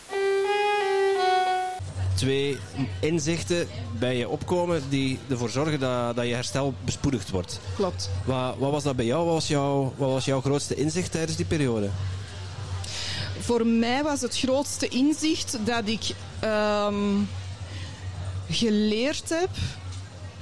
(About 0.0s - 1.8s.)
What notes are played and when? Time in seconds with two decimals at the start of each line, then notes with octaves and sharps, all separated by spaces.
0.10 G4
0.46 G#4
0.81 G4
1.17 F#4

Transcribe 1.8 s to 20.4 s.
twee inzichten bij je opkomen die ervoor zorgen dat, dat je herstel bespoedigd wordt. Klopt. Wat, wat was dat bij jou? Wat was, jouw, wat was jouw grootste inzicht tijdens die periode? Voor mij was het grootste inzicht dat ik um, geleerd heb